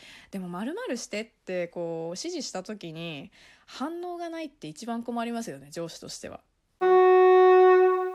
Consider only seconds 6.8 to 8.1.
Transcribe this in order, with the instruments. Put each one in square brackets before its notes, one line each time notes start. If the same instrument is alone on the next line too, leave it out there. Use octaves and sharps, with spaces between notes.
[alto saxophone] F#4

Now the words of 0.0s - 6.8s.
でも〇〇してってこう指示した時に反応がないって一番困りますよね、上司としては。